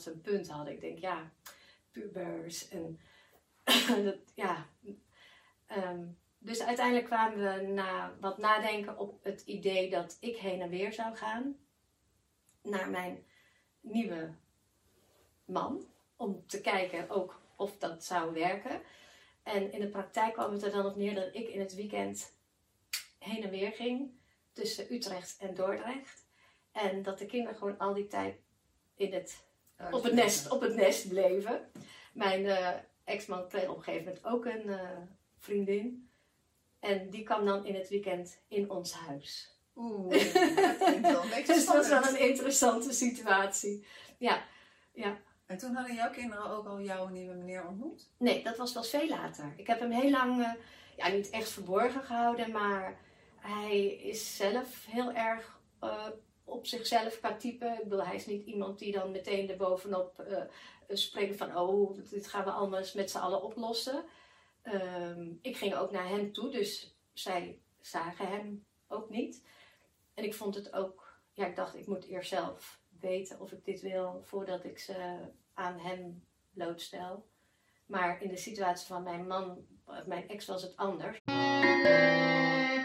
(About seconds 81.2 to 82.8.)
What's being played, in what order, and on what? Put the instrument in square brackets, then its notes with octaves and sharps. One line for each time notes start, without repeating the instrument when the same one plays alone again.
[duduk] B2 [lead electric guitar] C#4
[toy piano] D4 F4 [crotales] A#6 C7
[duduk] E3 [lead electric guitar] C4 [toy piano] D5